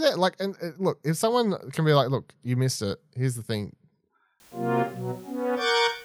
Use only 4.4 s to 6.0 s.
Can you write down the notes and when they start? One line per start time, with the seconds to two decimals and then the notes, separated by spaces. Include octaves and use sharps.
4.54 C3 F#3 A#3 F4
4.89 B2 F#3
5.25 B3 C#4
5.57 A#4 F#5 C#6 D6 G6 A6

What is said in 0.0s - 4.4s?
that like and look, if someone can be like, look, you missed it. Here's the thing.